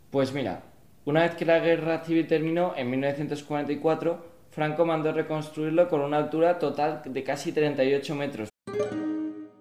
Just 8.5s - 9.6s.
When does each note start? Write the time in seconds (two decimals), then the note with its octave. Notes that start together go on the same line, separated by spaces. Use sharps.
8.67 G4
8.73 G#4
8.79 D5
8.85 F#5
8.92 D#4